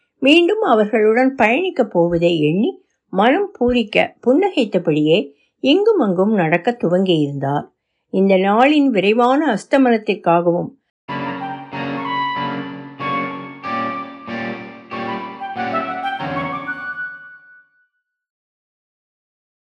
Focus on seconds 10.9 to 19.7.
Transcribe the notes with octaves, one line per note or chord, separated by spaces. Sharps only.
C#3 F#3 A#3 D4 B5
A#5
G5
C#3 F#3 A#3 D4 A#5
C#6
B5
C#3 F#3 A#3 D4
C#3 F#3 A#3 D4 C#6
A#2 G3 C#4 G4 D6
A#2 G3 C#4 G4
A#2 G3 C#4 G4 C#6
B5
G5
A#2 G3 C#4 G4 F#5
E5
F#5
G5
E2 D3 F#3 C#4 A#5
C#6
D6
F#6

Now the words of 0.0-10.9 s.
மீண்டும் அவர்களுடன் பயணிக்கப் போவதை எண்ணி மனம் பூரிக்க புன்னகைத்தபடியே இங்கும் அங்கும் நடக்க துவங்கியிருந்தார். இந்த நாளின் விரைவான அஸ்தமனத்திற்காகவும்